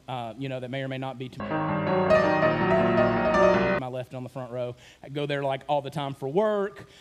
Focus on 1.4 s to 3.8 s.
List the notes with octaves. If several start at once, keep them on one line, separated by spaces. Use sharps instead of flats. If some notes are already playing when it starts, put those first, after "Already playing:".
Already playing: G#1 C#5
D#3
G2
F#3 C#5
G#1 D#5
D5
D#3
A#1 D#5
F#3
E5
A#2
A#1 D#5
A#1
D#5
F#3 D5
D#5
C2